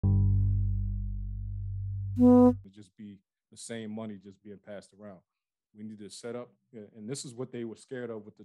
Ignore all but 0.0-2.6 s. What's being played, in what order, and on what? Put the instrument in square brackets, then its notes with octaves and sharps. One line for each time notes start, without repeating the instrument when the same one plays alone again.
[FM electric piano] G1 G2
[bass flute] B3